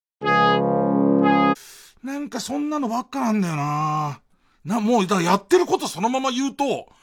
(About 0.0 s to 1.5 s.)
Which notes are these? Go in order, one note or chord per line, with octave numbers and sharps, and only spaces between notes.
C#2 C#3 F3 G#4
G#4